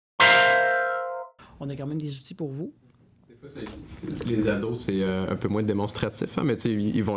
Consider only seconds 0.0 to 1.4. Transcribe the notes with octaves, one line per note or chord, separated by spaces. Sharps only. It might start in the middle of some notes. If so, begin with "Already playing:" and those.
A#4 C5 E5 F5 A#5 C6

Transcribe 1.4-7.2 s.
on a quand même des outils pour vous. Des fois, c'est- Les ados, c'est euh, un peu moins démonstratif, hein, mais ils vont